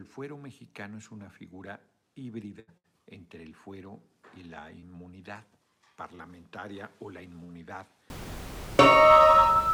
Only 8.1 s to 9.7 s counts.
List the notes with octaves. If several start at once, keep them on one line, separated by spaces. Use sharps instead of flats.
C#5 D#5 A#5 E6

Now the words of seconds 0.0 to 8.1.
fuero mexicano es una figura híbrida entre el fuero y la inmunidad parlamentaria o la inmunidad